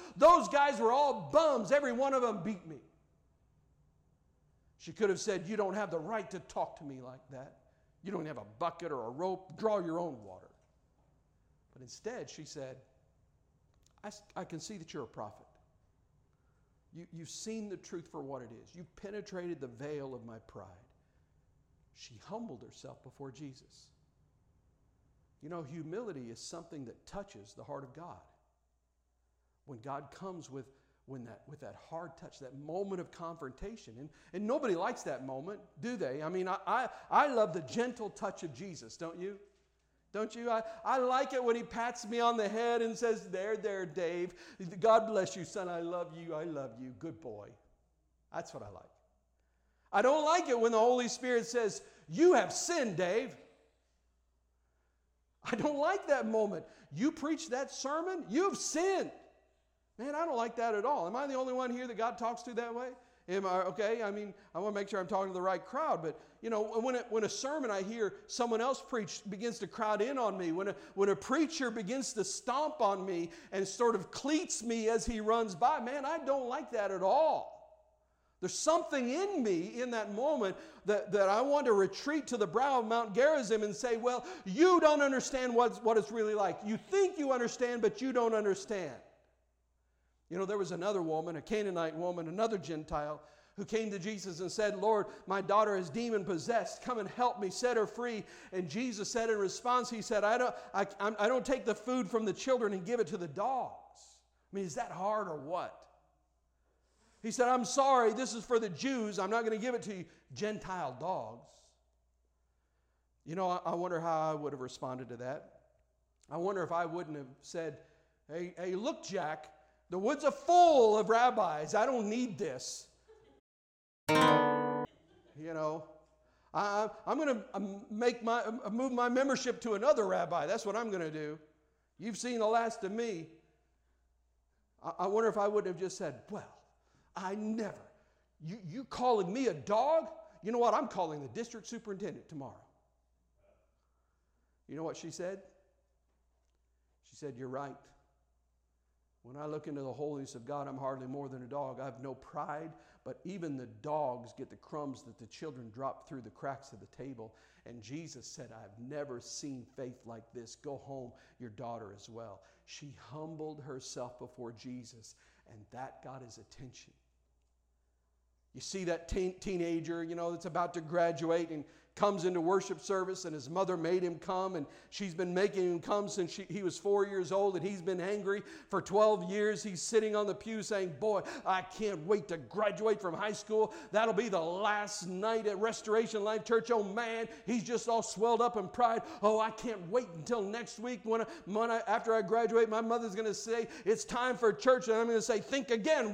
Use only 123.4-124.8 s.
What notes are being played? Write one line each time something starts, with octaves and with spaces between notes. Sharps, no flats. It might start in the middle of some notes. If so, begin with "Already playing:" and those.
D#3
C4
B3
D3